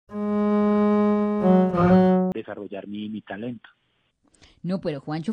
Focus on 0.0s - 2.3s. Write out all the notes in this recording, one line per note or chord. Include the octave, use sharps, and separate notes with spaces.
G#3
F#3
F#3